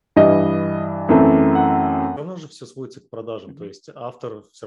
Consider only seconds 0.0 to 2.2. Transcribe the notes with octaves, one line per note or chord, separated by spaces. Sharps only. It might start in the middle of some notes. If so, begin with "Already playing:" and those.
G2 E3 G3 D#5
F#2 E3 A3 C4
F#5